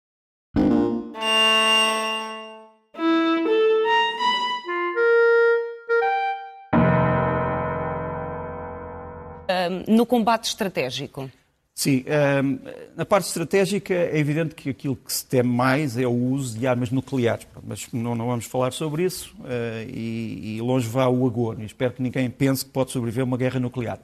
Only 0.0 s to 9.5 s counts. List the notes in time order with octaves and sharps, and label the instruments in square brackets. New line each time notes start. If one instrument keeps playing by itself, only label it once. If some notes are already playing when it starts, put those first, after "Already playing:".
[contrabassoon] G#1 [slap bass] D4
[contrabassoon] A#2
[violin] A3 F7
[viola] E4
A4
A#5
B5
[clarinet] F4
A#4
A#4
G5
[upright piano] F1 D#2